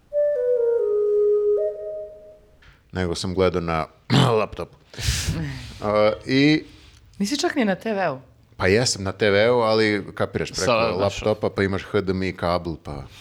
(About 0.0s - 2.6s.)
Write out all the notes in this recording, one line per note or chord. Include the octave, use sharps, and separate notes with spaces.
D5
B4
A#4
G#4
D#5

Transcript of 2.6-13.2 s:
nego sam gledao na laptopu. Uh, I Nisi čak ni na TV-u. Pa jesam na TV-u, ali kapiraš preko Sada, znaš, laptopa, pa imaš HDMI kabel, pa...